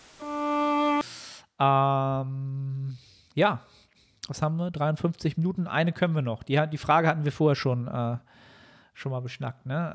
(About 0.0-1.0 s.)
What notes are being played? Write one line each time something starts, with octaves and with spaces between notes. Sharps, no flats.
D4